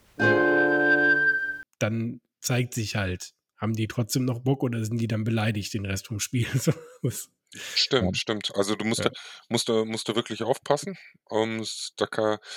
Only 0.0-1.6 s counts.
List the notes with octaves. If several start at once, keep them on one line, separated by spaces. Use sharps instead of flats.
D3 F4 G#4 C5 G6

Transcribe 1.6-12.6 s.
dann zeigt sich halt, haben die trotzdem noch Bock oder sind die dann beleidigt den Rest vom Spiel? Stimmt, ja. stimmt. Also du musst, ja. musst, musst du wirklich aufpassen. Um, ähm, da, kann,